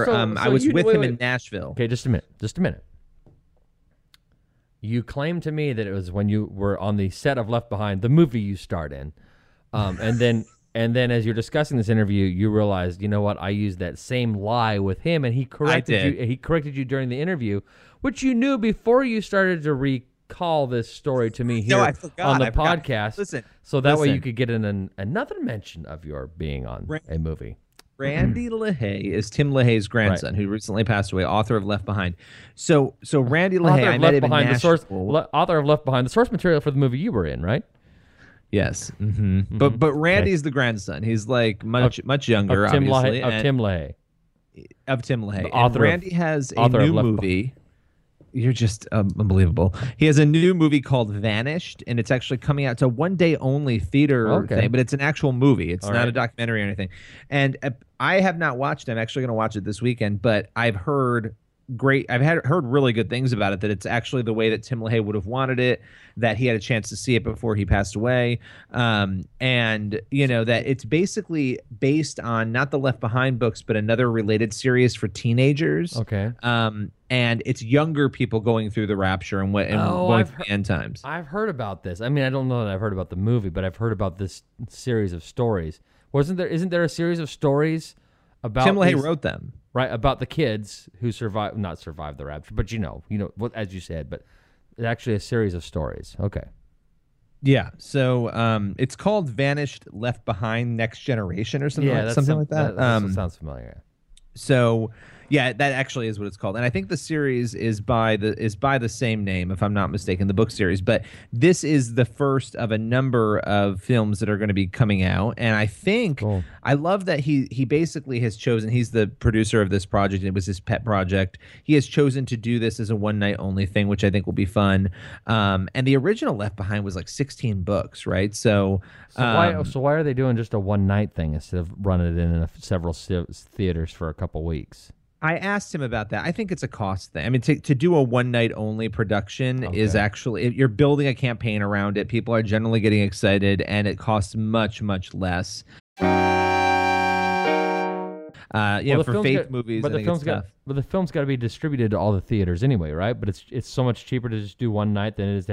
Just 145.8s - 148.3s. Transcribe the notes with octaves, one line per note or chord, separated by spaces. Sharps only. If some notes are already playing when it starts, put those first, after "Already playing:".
F#2 F#3 D#4 G5
D#4 A#4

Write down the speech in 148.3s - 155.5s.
Uh, you know, for faith got- movies, but I the film's it's got, tough. but the film's got to be distributed to all the theaters anyway, right? But it's it's so much cheaper to just do one night than it is to